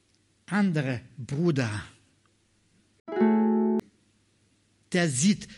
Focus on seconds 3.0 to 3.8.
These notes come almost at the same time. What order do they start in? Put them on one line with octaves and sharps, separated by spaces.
E4 G#4 F#4 A3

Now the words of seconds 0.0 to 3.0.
andere Bruder